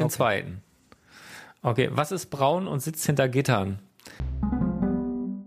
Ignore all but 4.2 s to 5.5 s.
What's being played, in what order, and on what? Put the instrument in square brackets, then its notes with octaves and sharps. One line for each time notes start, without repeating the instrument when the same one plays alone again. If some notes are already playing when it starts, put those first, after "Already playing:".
Already playing: [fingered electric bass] C2 C3
G#3
B3
F3 G#3
G3 B3